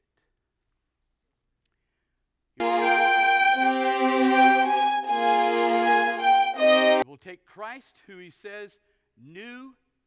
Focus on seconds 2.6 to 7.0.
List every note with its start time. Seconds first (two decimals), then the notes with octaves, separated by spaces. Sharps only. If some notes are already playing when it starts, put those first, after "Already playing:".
Already playing: A#3 F4 G#4
2.83 G5
3.57 C4 G4
4.33 G5
4.70 G#5
5.07 A#3 F4 G#4 G#5
5.84 G#5
6.21 G5
6.58 C4 D#4 G4 D#5